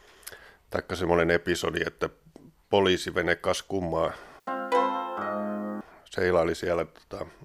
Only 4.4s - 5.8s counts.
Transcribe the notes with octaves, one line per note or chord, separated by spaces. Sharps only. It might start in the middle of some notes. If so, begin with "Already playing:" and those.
C4 F4 F5
C4 F4 A4 B4 C5
G#2 D#5